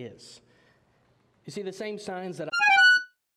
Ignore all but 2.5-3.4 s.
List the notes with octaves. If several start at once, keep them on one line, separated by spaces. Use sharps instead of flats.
F6
G#5
G5
F#6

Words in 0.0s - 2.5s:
is. You see the same signs that